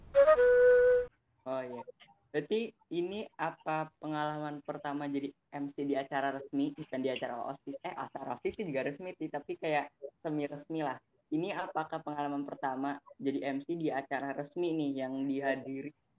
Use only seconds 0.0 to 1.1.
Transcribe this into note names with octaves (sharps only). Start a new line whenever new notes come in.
C#5
D#5
B4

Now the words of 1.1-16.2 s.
Oh iya. Berarti ini apa pengalaman pertama jadi MC di acara resmi bukan di acara OSIS? Eh acara OSIS sih juga resmi sih, tapi kayak semi resmi lah ini apakah pengalaman pertama jadi MC di acara resmi nih yang dihadiri